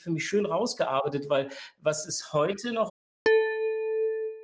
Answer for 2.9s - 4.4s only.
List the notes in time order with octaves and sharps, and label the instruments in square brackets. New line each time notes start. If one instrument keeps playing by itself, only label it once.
[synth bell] A4